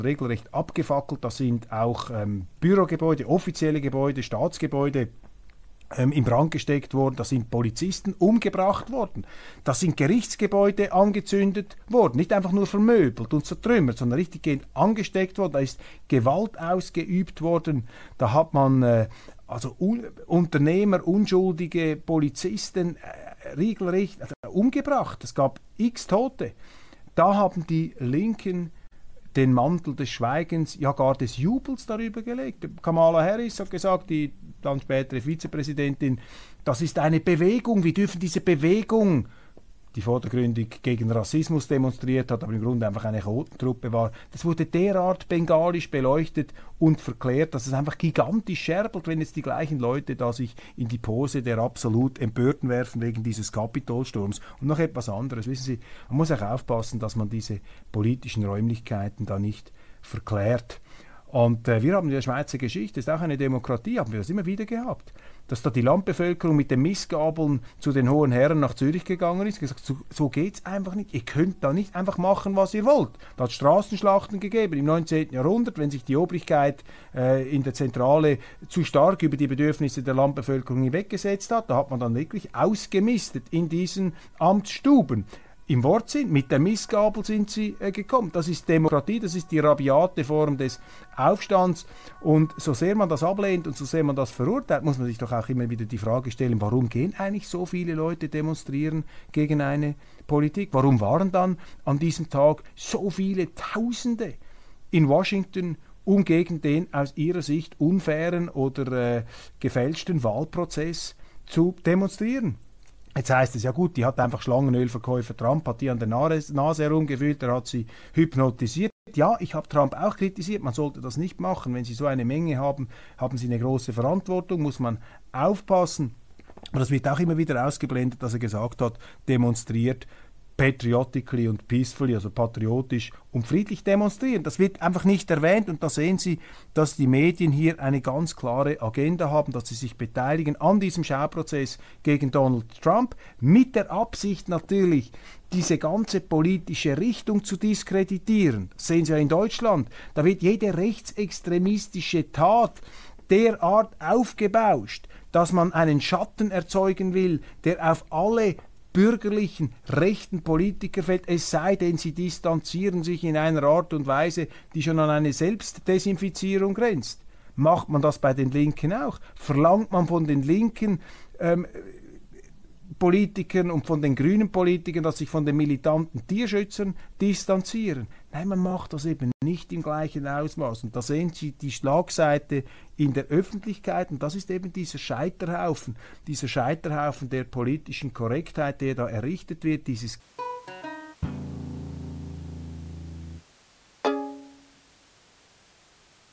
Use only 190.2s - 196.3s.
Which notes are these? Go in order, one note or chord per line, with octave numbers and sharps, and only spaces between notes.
B4
F#3
D#4
E2 C#3 G3 B3
C#4 G#4 D5